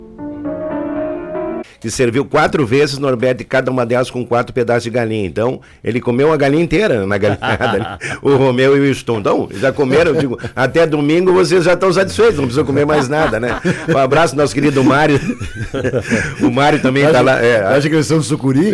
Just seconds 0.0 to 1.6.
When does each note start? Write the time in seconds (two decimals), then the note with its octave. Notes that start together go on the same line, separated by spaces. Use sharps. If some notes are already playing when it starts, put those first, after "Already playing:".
Already playing: F3 A3
0.18 G2 D4
0.45 F3 C#4 D#4
0.61 D#4
0.70 G#3 D4 E4
0.96 B1 D#4 F4
1.22 F3
1.34 E4 F#4
1.47 A#3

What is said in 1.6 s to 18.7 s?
que serviu quatro vezes, Norberto, cada uma delas com quatro pedaços de galinha. Então, ele comeu a galinha inteira na galinhada, o Romeu e o Stum. Então, já comeram, digo, até domingo vocês já estão satisfeitos, não precisam comer mais nada, né? Um abraço nosso querido Mário. o Mário também está lá. É, Acha que eles são sucuri?